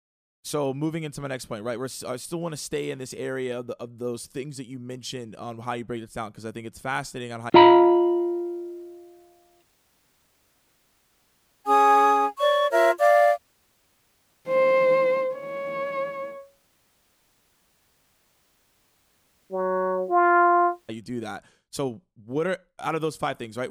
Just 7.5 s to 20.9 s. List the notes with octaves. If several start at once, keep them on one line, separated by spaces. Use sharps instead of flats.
F4 D#5 F5 A#5 B5
C#4 G#4 G#5 D#6
C#5 D5 C#6
F4 A#4 C#5 E5
D5 F5 D6
C5
C#5
F#3
F4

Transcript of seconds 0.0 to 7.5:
So moving into my next point, right? We're, I still want to stay in this area of, the, of those things that you mentioned on how you break this down because I think it's fascinating on how